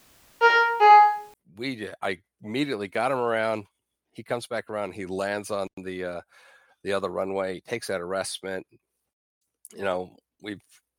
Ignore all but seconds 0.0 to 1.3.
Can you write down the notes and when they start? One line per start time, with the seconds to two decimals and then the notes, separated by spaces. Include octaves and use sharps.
0.42 A#4
0.81 G#4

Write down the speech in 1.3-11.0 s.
we I immediately got him around. He comes back around. He lands on the uh, the other runway. He takes that arrestment. You know, we've